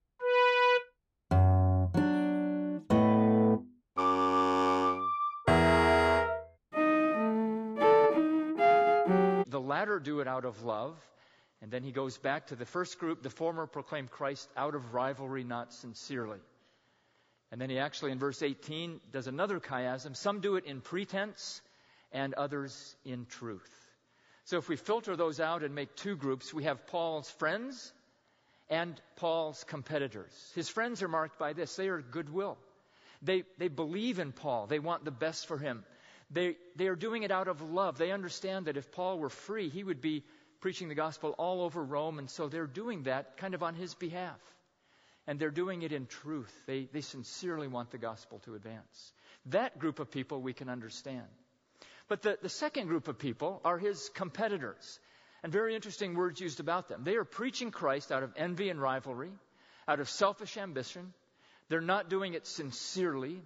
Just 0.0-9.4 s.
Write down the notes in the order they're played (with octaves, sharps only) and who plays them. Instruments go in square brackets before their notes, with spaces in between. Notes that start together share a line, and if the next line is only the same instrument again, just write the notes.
[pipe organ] B4
[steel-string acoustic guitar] F#2
F#3 D4
A2 A3 B3 B4 D#5
[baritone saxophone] F#2 [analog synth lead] D6
[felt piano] E2 [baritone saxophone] G#4 [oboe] A#4 [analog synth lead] E5
[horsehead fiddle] D#4 D#5
A3
A4 D5
D#4
G#4 F5
F#3 G4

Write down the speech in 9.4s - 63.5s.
The latter do it out of love. And then he goes back to the first group. The former proclaim Christ out of rivalry, not sincerely. And then he actually, in verse 18, does another chiasm. Some do it in pretense, and others in truth. So if we filter those out and make two groups, we have Paul's friends and Paul's competitors. His friends are marked by this. They are goodwill. They, they believe in Paul. They want the best for him. They, they are doing it out of love. They understand that if Paul were free, he would be preaching the gospel all over Rome, and so they're doing that kind of on his behalf. And they're doing it in truth. They, they sincerely want the gospel to advance. That group of people we can understand. But the, the second group of people are his competitors. And very interesting words used about them. They are preaching Christ out of envy and rivalry, out of selfish ambition. They're not doing it sincerely.